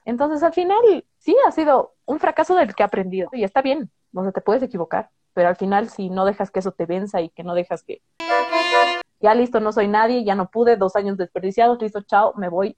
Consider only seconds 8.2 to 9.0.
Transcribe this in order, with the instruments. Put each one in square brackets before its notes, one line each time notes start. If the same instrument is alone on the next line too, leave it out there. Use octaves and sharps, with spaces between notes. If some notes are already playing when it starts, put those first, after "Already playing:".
Already playing: [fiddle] E4
[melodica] B4 D5 F5
[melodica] E4 [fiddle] F4
[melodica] B4 D5 F5